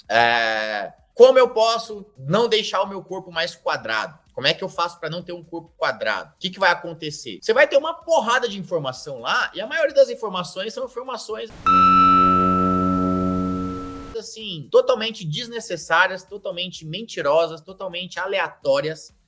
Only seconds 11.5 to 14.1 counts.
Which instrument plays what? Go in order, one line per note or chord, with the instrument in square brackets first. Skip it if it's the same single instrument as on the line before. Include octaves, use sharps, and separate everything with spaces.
[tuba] F#2 [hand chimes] E6